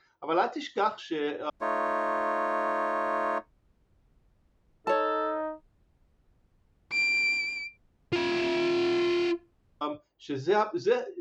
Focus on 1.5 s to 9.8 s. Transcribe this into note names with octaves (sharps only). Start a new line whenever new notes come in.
A3 D#4 F4 C#5
D#4 A4 C#5 A5
D7
F4 E5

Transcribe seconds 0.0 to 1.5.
אבל אל תשכח ש,